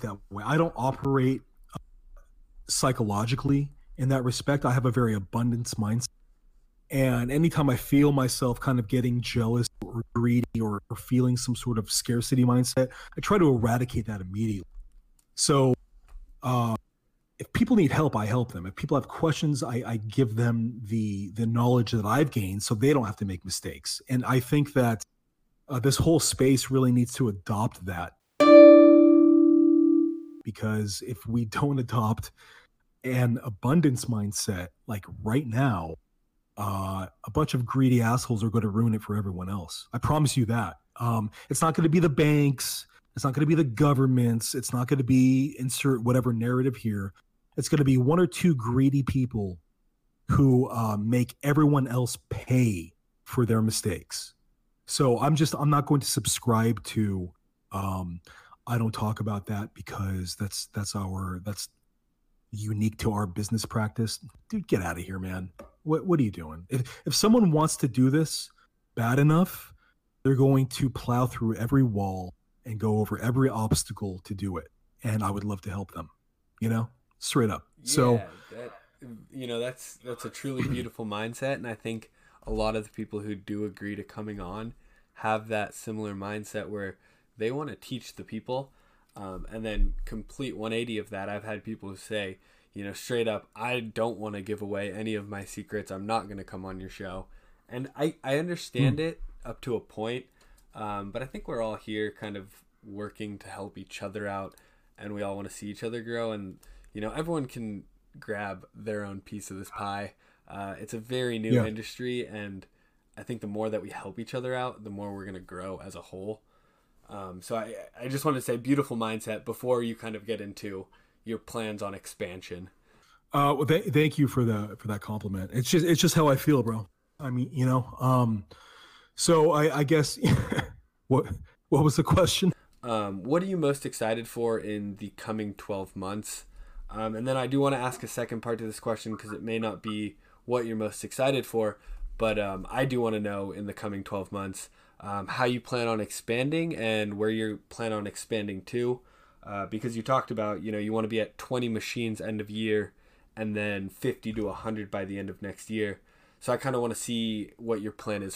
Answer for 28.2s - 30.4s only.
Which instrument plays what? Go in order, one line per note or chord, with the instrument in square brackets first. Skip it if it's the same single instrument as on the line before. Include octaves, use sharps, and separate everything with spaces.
[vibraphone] D4 E4 [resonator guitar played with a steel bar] D5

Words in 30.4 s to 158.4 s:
because if we don't adopt an abundance mindset, like right now, uh, a bunch of greedy assholes are going to ruin it for everyone else. I promise you that. Um, it's not going to be the banks. It's not going to be the governments. It's not going to be insert whatever narrative here it's going to be one or two greedy people who uh, make everyone else pay for their mistakes. So I'm just I'm not going to subscribe to. Um, I don't talk about that because that's that's our that's unique to our business practice. Dude, get out of here, man. What what are you doing? If if someone wants to do this bad enough, they're going to plow through every wall and go over every obstacle to do it. And I would love to help them. You know? straight up. Yeah, so that, you know that's that's a truly beautiful mindset, and I think a lot of the people who do agree to coming on have that similar mindset where they want to teach the people, um, and then complete 180 of that. I've had people who say, you know, straight up, I don't want to give away any of my secrets. I'm not going to come on your show, and I I understand mm. it up to a point, um, but I think we're all here kind of working to help each other out, and we all want to see each other grow and you know, everyone can grab their own piece of this pie. Uh, it's a very new yeah. industry, and I think the more that we help each other out, the more we're going to grow as a whole. Um, so I, I just want to say beautiful mindset before you kind of get into your plans on expansion. Uh, well, th- thank you for the for that compliment. It's just it's just how I feel, bro. I mean, you know. Um, so I, I guess what what was the question? Um, what are you most excited for in the coming twelve months? Um, and then I do want to ask a second part to this question because it may not be what you're most excited for, but um, I do want to know in the coming 12 months um, how you plan on expanding and where you plan on expanding to. Uh, because you talked about, you know, you want to be at 20 machines end of year and then 50 to 100 by the end of next year. So I kind of want to see what your plan is